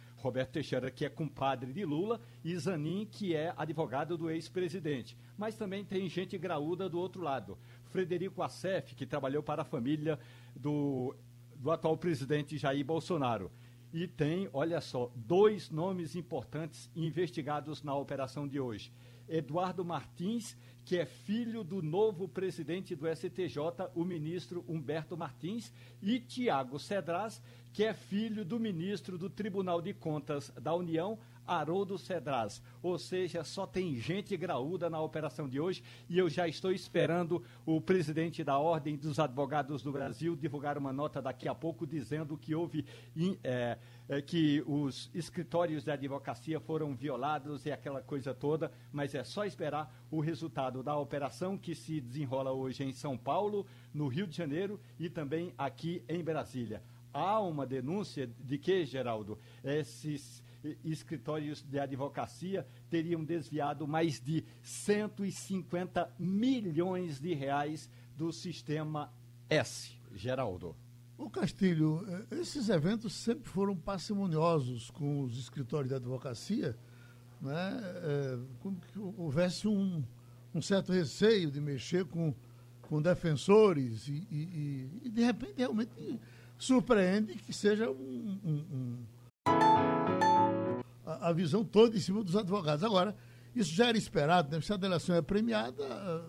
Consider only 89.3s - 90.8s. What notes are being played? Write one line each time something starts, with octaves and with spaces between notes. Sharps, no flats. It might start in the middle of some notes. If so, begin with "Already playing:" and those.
C#3 E3 B3 E4 A4 B5
A5
C#3 E3 B3 E4 A4
A2 F#3 C#4
A5
A2 F#3 C#4
B2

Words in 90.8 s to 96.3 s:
a, visão toda em cima dos advogados. Agora, isso já era esperado, né? se a delação é premiada,